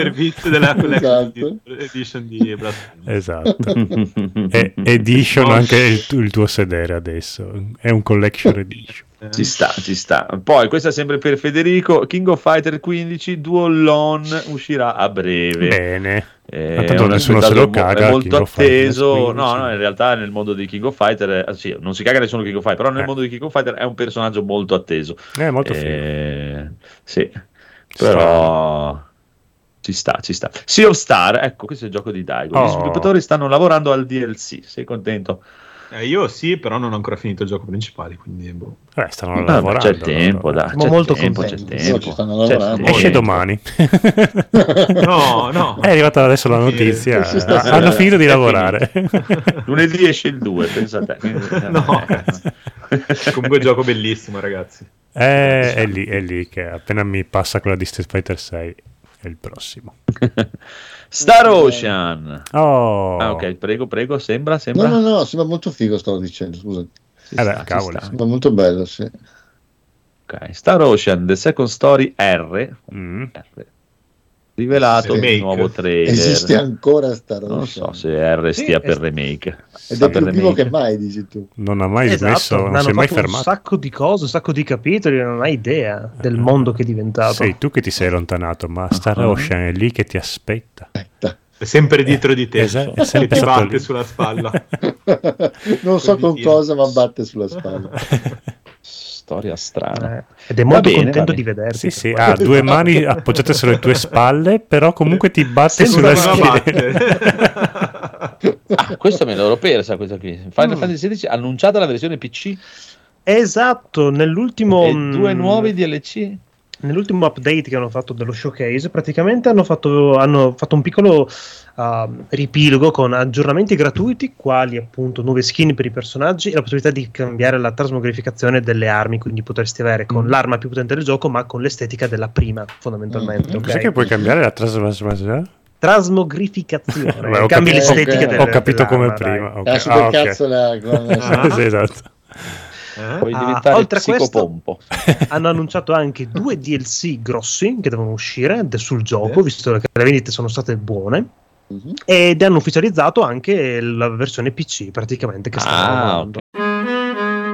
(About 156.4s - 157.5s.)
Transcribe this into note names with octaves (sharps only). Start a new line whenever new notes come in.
G#3
B3
G#3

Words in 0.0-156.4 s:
servizio della collection Esatto. di- edition di Blasphemous. Esatto. E- edition anche il, tu- il tuo sedere adesso. È un collection edition. Eh, Ci sta, ci sta. Poi, questa è sempre per Federico. King of Fighter 15 Dual Lon uscirà a breve. Bene. Eh, tanto è un nessuno se lo caga, È molto King atteso. 15. No, no, in realtà nel mondo di King of Fighter, eh, sì, non si caga nessuno King of Fighter, però nel Eh. mondo di King of Fighter è un personaggio molto atteso. È molto figo. Eh, sì, però ci sta, ci sta. Sea of Star, ecco, questo è il gioco di Daigo. Gli Oh. sviluppatori stanno lavorando al DLC. Sei contento? Eh, io sì, però non ho ancora finito il gioco principale, quindi boh. Eh, stanno Ah, ma lavorando. c'è tempo, dai. Siamo c'è molto tempo, c'è tempo. Stanno c'è tempo. Esce domani. No, no. È arrivata adesso la notizia. Stasera. Hanno finito di È lavorare. Lunedì esce il 2, pensa a te. No, Comunque gioco bellissimo, ragazzi. Eh, è lì, è lì che appena mi passa quella di Street Fighter 6 è il prossimo. Star Ocean. Oh, Ah, ok, prego, prego. Sembra, No, sembra. no, no, sembra molto figo, stavo dicendo, scusa. Ci Eh beh, sta. Sembra molto bello, sì. Ok, Star Ocean, The Second Story R. Mm. R. Rivelato un nuovo trailer. Esiste ancora sta roba. Non so se R stia Sì, per remake. Ed è per più vivo remake. che mai, dici tu. Non ha mai Esatto, smesso, non si è mai fatto un fermato. sacco di cose, un sacco di capitoli, non hai idea del mondo che è diventato. Sei tu che ti sei allontanato, ma Star Ah. Ocean è lì che ti aspetta. Aspetta. È sempre dietro di te, Esatto, è che sempre ti batte lì. sulla spalla. non so con cosa, ma batte sulla spalla. Storia strana. Eh, ed è molto bene, contento di vederti. Sì, sì, ha questo. due mani appoggiate sulle tue spalle, però comunque ti batte Senza sulla schiena. Ah, questo me l'ero persa, questa qui. Final Mm. Fantasy XVI annunciata la versione PC Esatto, nell'ultimo, e due mm, nuovi DLC. nell'ultimo update che hanno fatto dello showcase, praticamente hanno fatto, hanno fatto un piccolo uh, ripilogo con aggiornamenti gratuiti, quali appunto nuove skin per i personaggi e la possibilità di cambiare la trasmogrificazione delle armi, quindi potresti avere con Mm. l'arma più potente del gioco, ma con l'estetica della prima, fondamentalmente. Mm. ok? Cos'è che puoi cambiare la trasformazione? Trasmogrificazione, ho cambi capito- l'estetica ok, delle- ho capito come prima. ok. Ah, Ah, super ok. cazzo la, con- Ah. Sì, esatto. Eh? Puoi Ah, diventare oltre a questo- hanno annunciato anche due DLC grossi che devono uscire sul gioco, visto che le vendite sono state buone. Mhm. Ed hanno ufficializzato anche la versione PC praticamente che Ah, lavorando.